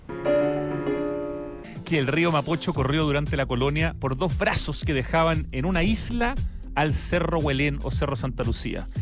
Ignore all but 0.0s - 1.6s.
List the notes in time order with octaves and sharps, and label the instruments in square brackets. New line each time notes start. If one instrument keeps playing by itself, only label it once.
[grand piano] C#3 F3
[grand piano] C#3 F3 [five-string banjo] D4 G#4 D5
[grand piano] D3 F#3
D3 F#3
C#3 F3
[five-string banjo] D4 G#4 D5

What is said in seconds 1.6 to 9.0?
que el río Mapocho corrió durante la colonia por dos brazos que dejaban en una isla al Cerro Huelén o Cerro Santa Lucía.